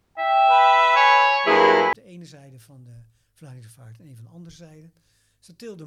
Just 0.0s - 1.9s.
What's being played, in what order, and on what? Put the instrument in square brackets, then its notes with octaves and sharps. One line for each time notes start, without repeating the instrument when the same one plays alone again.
[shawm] E5 [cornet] G5
[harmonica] B4
[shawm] C#5 [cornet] G#5
[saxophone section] G2 E4 G#4 [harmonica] F#3 A#3 [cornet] B4 [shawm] B5